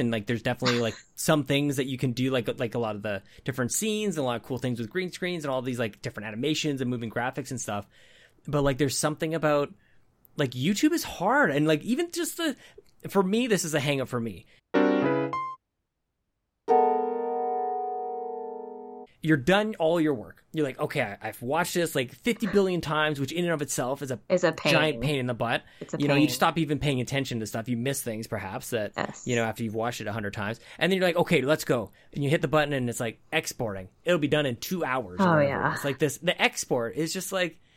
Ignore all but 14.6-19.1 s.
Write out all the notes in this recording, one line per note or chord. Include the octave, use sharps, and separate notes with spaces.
G3 C4 D4 F#4 A#4
C#3 E4 B4
C6
G#3 B3 A4 A#4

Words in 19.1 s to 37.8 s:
You're done all your work. You're like, okay, I, I've watched this like 50 billion times, which in and of itself is a Is a pain. giant pain in the butt. It's a you know, you stop even paying attention to stuff. You miss things perhaps that Yes. you know after you've watched it a hundred times, and then you're like, okay, let's go, and you hit the button and it's like exporting. It'll be done in two hours. Oh, yeah. it's like this. The export is just like